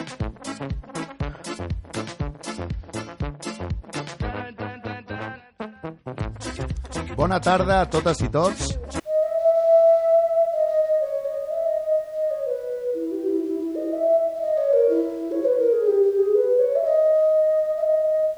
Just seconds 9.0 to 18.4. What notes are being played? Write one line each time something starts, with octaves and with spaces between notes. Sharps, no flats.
D#5
E5
E5
E5
D#5
D#5
D#5
C#5
D#5
E5
D#5
D#5
D#5
C#5
B4
E4
G4
E4
E4
E4
D#5
E5
E5
D#5
C#5
A#4
E4
C#5
B4
A#4
G#4
G4
G4
G#4
B4
C#5
E5
D#5
E5
D#5